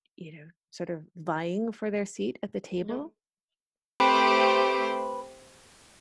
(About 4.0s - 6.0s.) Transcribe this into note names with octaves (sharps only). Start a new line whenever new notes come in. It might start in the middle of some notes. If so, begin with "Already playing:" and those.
Already playing: A3 C4 G4 B4 C5